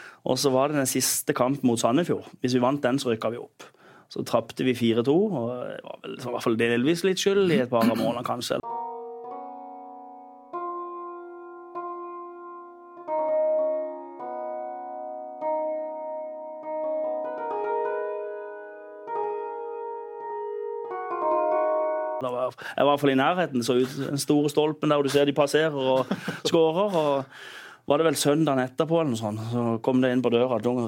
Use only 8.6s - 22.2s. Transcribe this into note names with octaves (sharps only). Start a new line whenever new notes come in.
A#3
B3
B3
C#4
F4
F4
F4
D#4
C#4
D#4
C#4
B3
D#4
D#4
C#4
B3
B4
A#4
G#4
A#4
B4
A#4
G#4
A#4
A#4
G#4
G#4
F#4
F4
D#4
F4
F#4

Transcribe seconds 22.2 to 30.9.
Eller jeg var i hvert fall i nærheten. Så ut den store stolpen der hvor du ser de passerer og skårer. og var det vel søndagen etterpå, eller noe sånt, så kom det inn på døra, noen